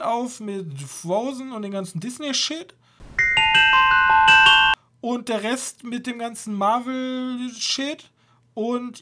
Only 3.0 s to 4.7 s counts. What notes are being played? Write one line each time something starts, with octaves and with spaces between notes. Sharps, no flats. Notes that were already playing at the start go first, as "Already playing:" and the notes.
F#6 A#6 C7
A5 D#7 F7
G6 E7 F#7
C6
F#6
A5
G6 E7 F#7
C#6 F7 G7